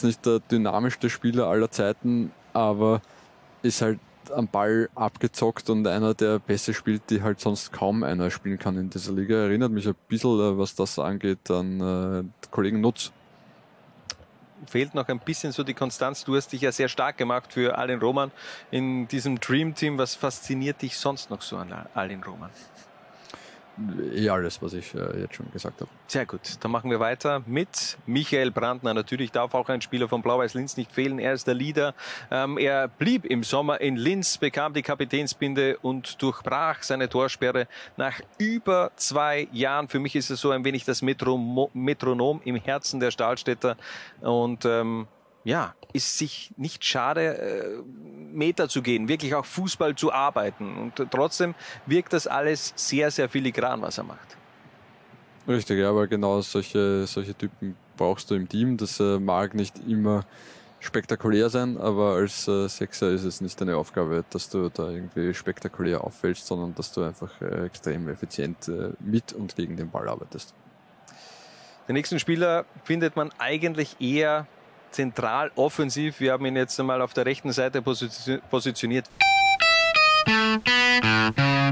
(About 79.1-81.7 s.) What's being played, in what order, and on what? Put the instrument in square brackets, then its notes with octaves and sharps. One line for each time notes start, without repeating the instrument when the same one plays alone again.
[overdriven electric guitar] G5
E5
D#5
A3
B3
A2
C#3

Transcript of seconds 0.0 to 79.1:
nicht der dynamischste Spieler aller Zeiten, aber ist halt am Ball abgezockt und einer, der besser spielt, die halt sonst kaum einer spielen kann in dieser Liga. Erinnert mich ein bisschen, äh, was das angeht, an äh, Kollegen Nutz. Fehlt noch ein bisschen so die Konstanz. Du hast dich ja sehr stark gemacht für Alin Roman in diesem Dream Team. Was fasziniert dich sonst noch so an Alin Roman? Ja, alles, was ich äh, jetzt schon gesagt habe. Sehr gut. Dann machen wir weiter mit Michael Brandner. Natürlich darf auch ein Spieler von Blau-Weiß Linz nicht fehlen. Er ist der Leader. Ähm, er blieb im Sommer in Linz, bekam die Kapitänsbinde und durchbrach seine Torsperre nach über zwei Jahren. Für mich ist es so ein wenig das Metro Metronom im Herzen der Stahlstädter. Und ähm, ja, ist sich nicht schade, äh, Meter zu gehen, wirklich auch Fußball zu arbeiten. Und trotzdem wirkt das alles sehr, sehr filigran, was er macht. Richtig, ja, aber genau solche, solche Typen brauchst du im Team. Das äh, mag nicht immer spektakulär sein, aber als äh, Sechser ist es nicht deine Aufgabe, dass du da irgendwie spektakulär auffällst, sondern dass du einfach äh, extrem effizient äh, mit und gegen den Ball arbeitest. Den nächsten Spieler findet man eigentlich eher zentral offensiv. Wir haben ihn jetzt einmal auf der rechten Seite positioniert,